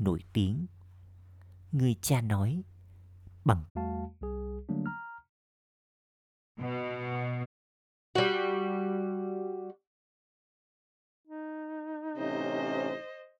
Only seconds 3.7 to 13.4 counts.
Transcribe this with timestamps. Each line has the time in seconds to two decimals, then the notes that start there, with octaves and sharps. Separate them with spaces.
3.75 E2 G3 A3 F#4 F5 A5
4.21 C2 G3 G#4
4.69 D3 F#3 G3 A3 A#3 D4
4.86 A#5 F6
6.59 B2
8.15 G3 F#4
11.27 D#4
12.17 A1 C3 C#4 C5 D#5